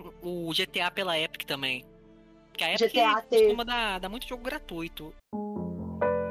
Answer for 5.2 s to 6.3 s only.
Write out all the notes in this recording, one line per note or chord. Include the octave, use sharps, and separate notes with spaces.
G#3
F2
F1
F1 B4 D5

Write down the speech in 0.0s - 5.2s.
o GTA pela Epic também. Que a Epic GTA teve. costuma dar, dar muito jogo gratuito.